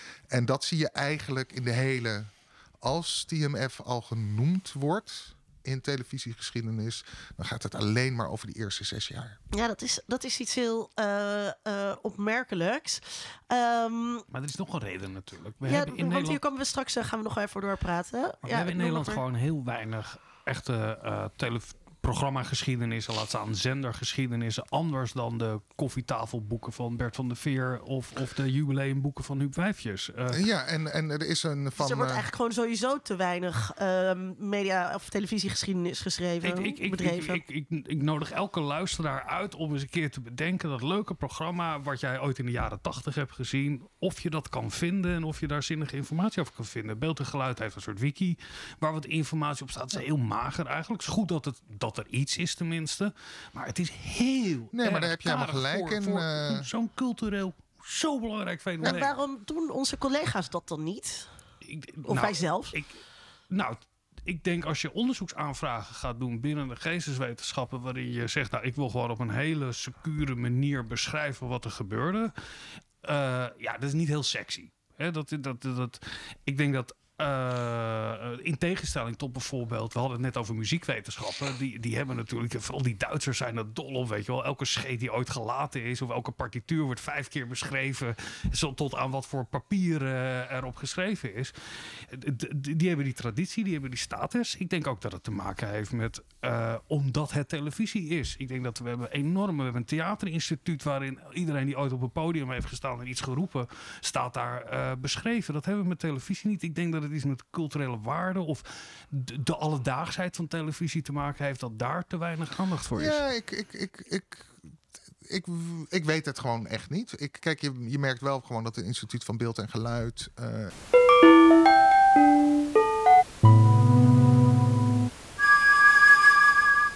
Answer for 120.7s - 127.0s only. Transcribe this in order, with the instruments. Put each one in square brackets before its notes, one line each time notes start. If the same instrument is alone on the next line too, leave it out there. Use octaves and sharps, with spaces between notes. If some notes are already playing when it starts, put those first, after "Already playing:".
[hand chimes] B4
D6
E4
E5
G5
G5
D4
A4
F#5
[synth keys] A2 B5 [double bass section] C3 B3
[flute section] D6 G#6